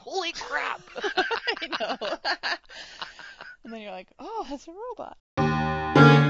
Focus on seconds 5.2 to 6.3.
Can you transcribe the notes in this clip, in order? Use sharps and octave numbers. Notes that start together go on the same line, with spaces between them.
D#2
D3 A#3 C#4 G#6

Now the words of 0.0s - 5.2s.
"Holy crap!" I know. and then you're like, oh, it's a robot.